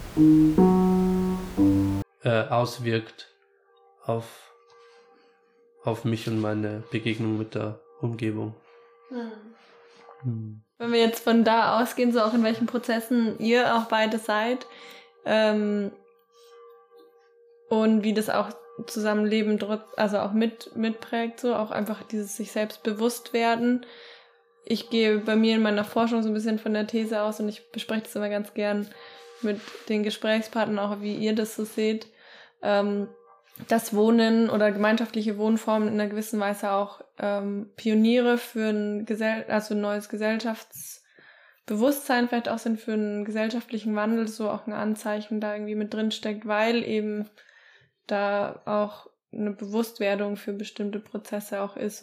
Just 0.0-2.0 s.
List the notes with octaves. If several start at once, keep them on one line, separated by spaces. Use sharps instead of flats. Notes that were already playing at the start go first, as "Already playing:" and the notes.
D#3
F#3
G2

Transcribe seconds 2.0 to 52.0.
äh, auswirkt auf auf mich und meine Begegnung mit der Umgebung. Hm. Hm. Wenn wir jetzt von da ausgehen, so auch in welchen Prozessen ihr auch beide seid ähm, und wie das auch Zusammenleben also auch mit mitprägt, so auch einfach dieses sich selbst bewusst werden. Ich gehe bei mir in meiner Forschung so ein bisschen von der These aus und ich bespreche das immer ganz gern mit den Gesprächspartnern auch, wie ihr das so seht. Ähm, das Wohnen oder gemeinschaftliche Wohnformen in einer gewissen Weise auch ähm, Pioniere für ein, Gesell also ein neues Gesellschaftsbewusstsein vielleicht auch sind für einen gesellschaftlichen Wandel, so auch ein Anzeichen da irgendwie mit drin steckt, weil eben da auch eine Bewusstwerdung für bestimmte Prozesse auch ist.